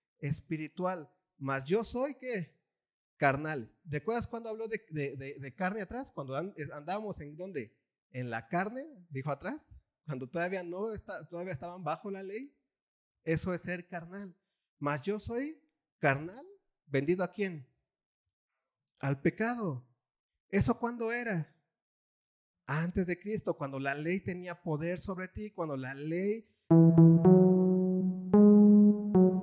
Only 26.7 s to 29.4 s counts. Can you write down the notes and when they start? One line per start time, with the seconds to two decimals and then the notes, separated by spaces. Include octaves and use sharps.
26.71 E3
26.98 E3
27.25 F#3
28.34 G#3
29.15 F#3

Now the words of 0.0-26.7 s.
espiritual. Mas yo soy qué? Carnal. ¿Recuerdas cuando habló de, carne atrás? Cuando andábamos en dónde? En la carne, dijo atrás, cuando todavía no está, todavía estaban bajo la ley. Eso es ser carnal. Mas yo soy carnal, vendido a quién? Al pecado. ¿Eso cuándo era? Antes de Cristo, cuando la ley tenía poder sobre ti, cuando la ley